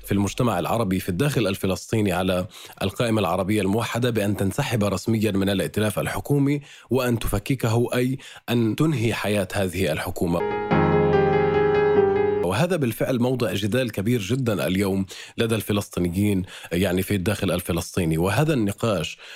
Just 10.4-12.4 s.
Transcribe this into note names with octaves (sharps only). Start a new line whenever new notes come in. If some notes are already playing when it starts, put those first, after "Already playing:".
Already playing: G#2 G#4 A#4
G#4
F2 D#3 G#3 G#4
G#4
G4
G#4
G#4
G#4
G2 G3 G4
G#4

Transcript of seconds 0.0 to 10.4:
في المجتمع العربي في الداخل الفلسطيني على القائمة العربية الموحدة بأن تنسحب رسميا من الائتلاف الحكومي وأن تفككه أي أن تنهي حياة هذه الحكومة.